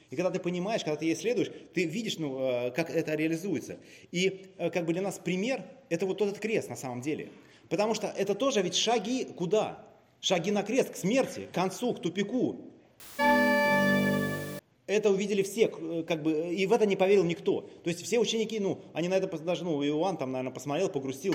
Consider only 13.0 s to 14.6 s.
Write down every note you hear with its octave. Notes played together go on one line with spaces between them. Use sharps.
G#2 B3 D5 A5
G1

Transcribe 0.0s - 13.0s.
И когда ты понимаешь, когда ты ей следуешь, ты видишь, ну, э, как это реализуется. И э, как бы для нас пример– это вот этот крест на самом деле. Потому что это тоже ведь шаги куда? Шаги на крест, к смерти, к концу, к тупику.